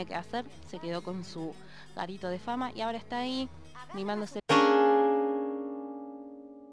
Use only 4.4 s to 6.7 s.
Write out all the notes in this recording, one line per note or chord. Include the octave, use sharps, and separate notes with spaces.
A#3 C#4 D4 G#4 C#5